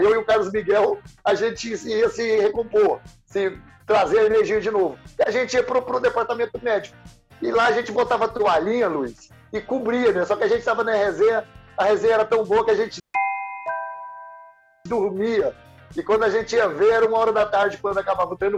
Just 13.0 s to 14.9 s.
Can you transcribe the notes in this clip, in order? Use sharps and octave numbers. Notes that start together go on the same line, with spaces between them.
G5 B5 C7 D#7
E5 B5 G6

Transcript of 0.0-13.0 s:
Eu e o Carlos Miguel, a gente ia se recompor, se trazer a energia de novo. E a gente ia para o departamento médico. E lá a gente botava toalhinha, Luiz, e cobria, né? Só que a gente estava na resenha a resenha era tão boa que a gente